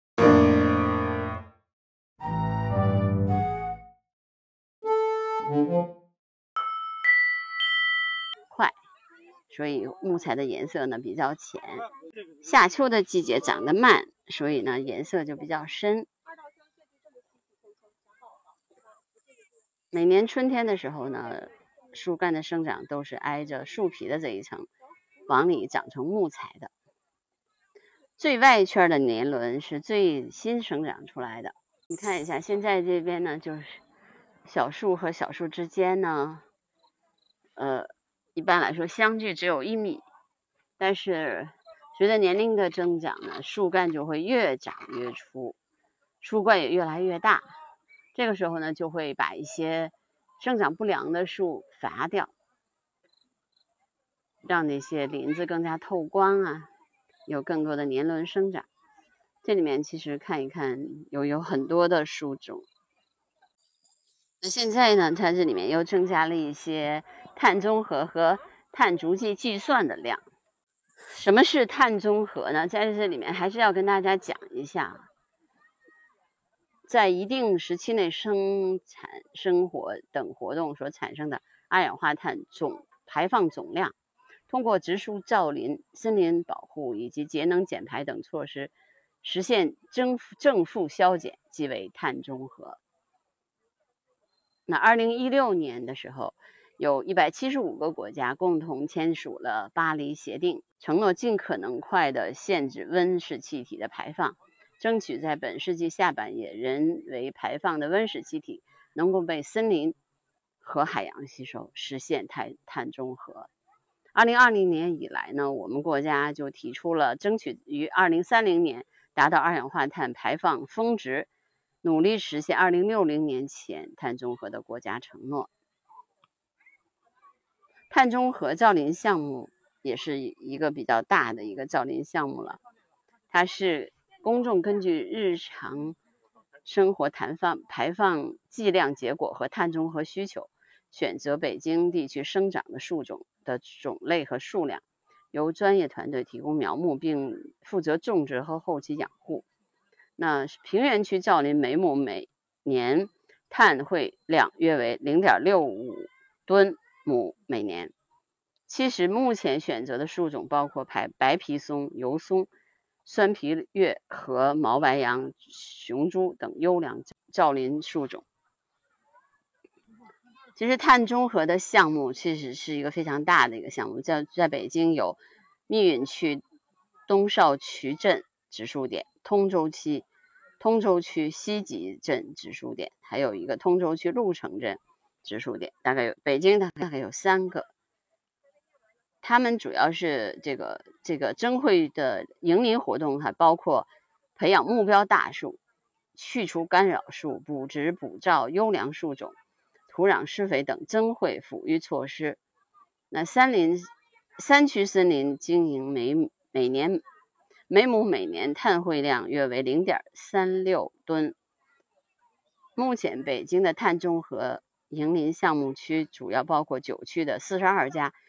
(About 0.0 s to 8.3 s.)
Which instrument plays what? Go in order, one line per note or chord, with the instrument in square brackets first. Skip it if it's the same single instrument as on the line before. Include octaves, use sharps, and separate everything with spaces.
[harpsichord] F2 [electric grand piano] A2 [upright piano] A#3 D4
[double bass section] A1 E3 [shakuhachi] G5 [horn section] A#5
[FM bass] G2 [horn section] D5
[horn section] G#4 [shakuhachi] F#5
[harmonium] A4
D3
F3
[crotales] E6
B6
G7